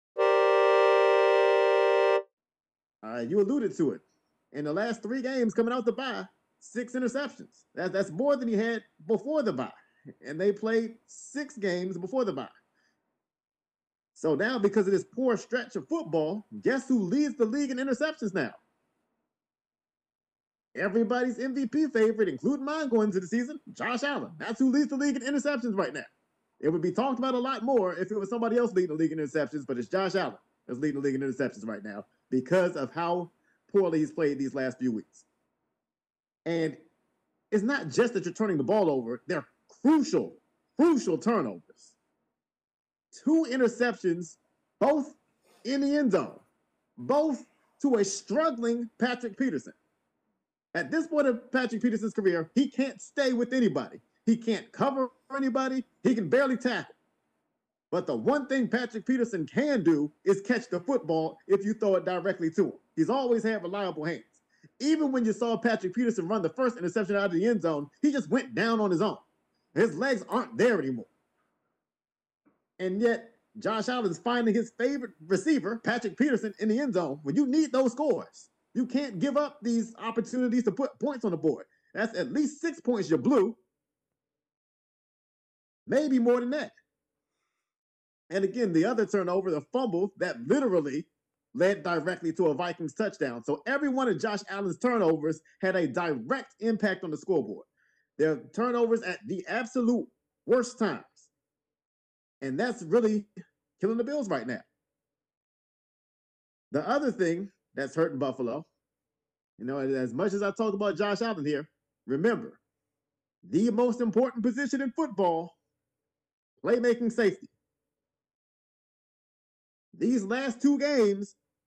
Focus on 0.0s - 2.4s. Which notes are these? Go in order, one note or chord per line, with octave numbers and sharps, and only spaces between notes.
G4 A#4 C5 D5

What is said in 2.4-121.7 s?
Uh, you alluded to it. In the last three games coming out the bye, six interceptions. That, that's more than he had before the bye. And they played six games before the bye. So now, because of this poor stretch of football, guess who leads the league in interceptions now? everybody's MVP favorite, including mine going into the season, Josh Allen. That's who leads the league in interceptions right now. It would be talked about a lot more if it was somebody else leading the league in interceptions, but it's Josh Allen that's leading the league in interceptions right now because of how poorly he's played these last few weeks. And it's not just that you're turning the ball over, they're crucial, crucial turnovers. Two interceptions, both in the end zone, both to a struggling Patrick Peterson. At this point of Patrick Peterson's career, he can't stay with anybody. He can't cover anybody. He can barely tackle. But the one thing Patrick Peterson can do is catch the football if you throw it directly to him. He's always had reliable hands. Even when you saw Patrick Peterson run the first interception out of the end zone, he just went down on his own. His legs aren't there anymore. And yet, Josh Allen is finding his favorite receiver, Patrick Peterson, in the end zone when you need those scores. You can't give up these opportunities to put points on the board. That's at least six points you blew. Maybe more than that. And again, the other turnover, the fumble that literally led directly to a Vikings touchdown. So every one of Josh Allen's turnovers had a direct impact on the scoreboard. They're turnovers at the absolute worst times. And that's really killing the Bills right now. The other thing that's hurting Buffalo, you know, as much as I talk about Josh Allen here, remember the most important position in football playmaking safety. These last two games